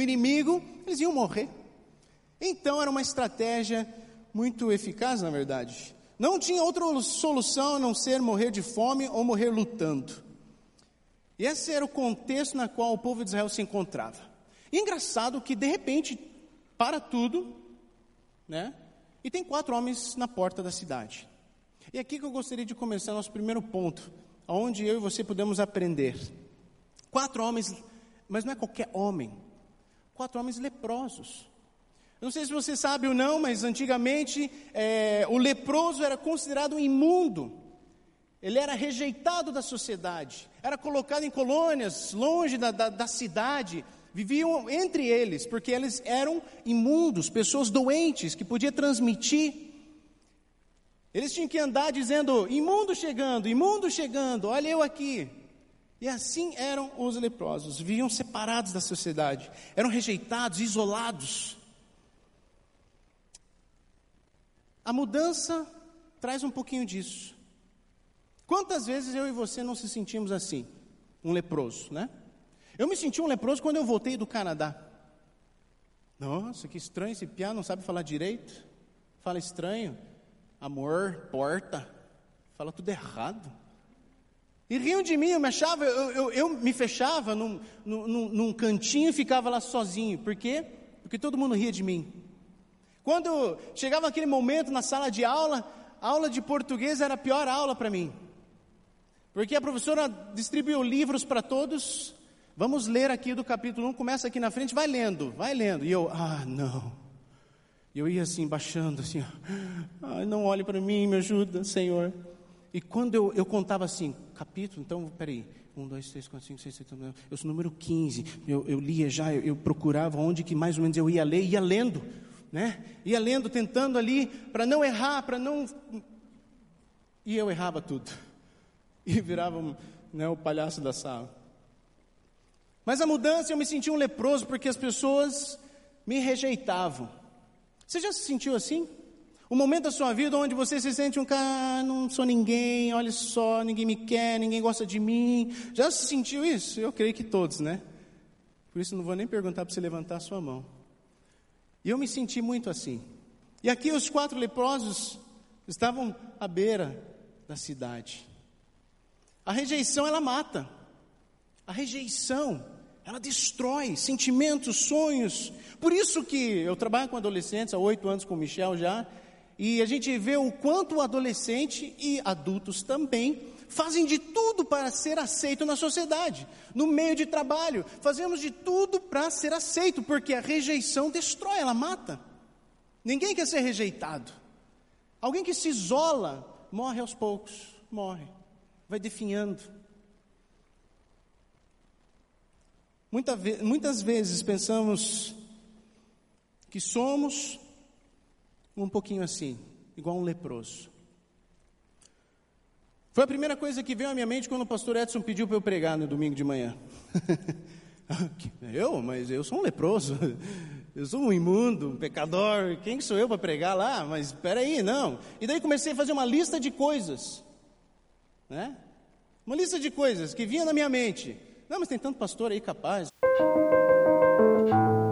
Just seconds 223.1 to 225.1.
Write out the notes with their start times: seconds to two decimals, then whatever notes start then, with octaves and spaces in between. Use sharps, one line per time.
223.23 C5
223.39 D#4
223.55 D#4
223.72 C5
223.89 C5
224.06 D#4
224.22 C5
224.39 A3
224.55 A3
224.71 A2
224.87 A2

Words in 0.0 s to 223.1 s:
inimigo, eles iam morrer. Então, era uma estratégia muito eficaz, na verdade. Não tinha outra solução a não ser morrer de fome ou morrer lutando. E esse era o contexto na qual o povo de Israel se encontrava. E engraçado que de repente para tudo, né? E tem quatro homens na porta da cidade. E aqui que eu gostaria de começar nosso primeiro ponto, onde eu e você podemos aprender. Quatro homens, mas não é qualquer homem. Quatro homens leprosos. Eu não sei se você sabe ou não, mas antigamente é, o leproso era considerado um imundo. Ele era rejeitado da sociedade, era colocado em colônias longe da, da, da cidade, viviam entre eles, porque eles eram imundos, pessoas doentes que podia transmitir. Eles tinham que andar dizendo: imundo chegando, imundo chegando, olha eu aqui. E assim eram os leprosos, viviam separados da sociedade, eram rejeitados, isolados. A mudança traz um pouquinho disso. Quantas vezes eu e você não se sentimos assim? Um leproso, né? Eu me senti um leproso quando eu voltei do Canadá. Nossa, que estranho, esse piá não sabe falar direito. Fala estranho. Amor, porta. Fala tudo errado. E riam de mim, eu me achava, eu, eu, eu me fechava num, num, num cantinho e ficava lá sozinho. Por quê? Porque todo mundo ria de mim. Quando chegava aquele momento na sala de aula, a aula de português era a pior aula para mim. Porque a professora distribuiu livros para todos, Vamos ler aqui do capítulo 1, começa aqui na frente, vai lendo, vai lendo. E eu, ah, não. E eu ia assim, baixando, assim, ah, não olhe para mim, me ajuda, Senhor. E quando eu, eu contava assim, capítulo, então, peraí, 1, 2, 3, 4, 5, 6, 7, 8, eu sou número 15, eu, eu lia já, eu, eu, procurava onde que mais ou menos eu ia ler, ia lendo, né? Ia lendo, tentando ali, para não errar, para não... E eu errava tudo. E virava né, o palhaço da sala. Mas a mudança eu me senti um leproso porque as pessoas me rejeitavam. Você já se sentiu assim? O momento da sua vida onde você se sente um cara, ah, não sou ninguém, olha só, ninguém me quer, ninguém gosta de mim. Já se sentiu isso? Eu creio que todos, né? Por isso não vou nem perguntar para você levantar a sua mão. E eu me senti muito assim. E aqui os quatro leprosos estavam à beira da cidade. A rejeição ela mata. A rejeição, ela destrói sentimentos, sonhos. Por isso que eu trabalho com adolescentes há oito anos com o Michel já, e a gente vê o quanto o adolescente e adultos também fazem de tudo para ser aceito na sociedade, no meio de trabalho. Fazemos de tudo para ser aceito, porque a rejeição destrói, ela mata. Ninguém quer ser rejeitado. Alguém que se isola morre aos poucos, morre, vai definhando. Muita ve muitas vezes pensamos que somos um pouquinho assim, igual um leproso. Foi a primeira coisa que veio à minha mente quando o pastor Edson pediu para eu pregar no domingo de manhã. eu? Mas eu sou um leproso. Eu sou um imundo, um pecador. Quem sou eu para pregar lá? Mas espera aí, não. E daí comecei a fazer uma lista de coisas. Né? Uma lista de coisas que vinha na minha mente. Não, mas tem tanto pastor aí capaz,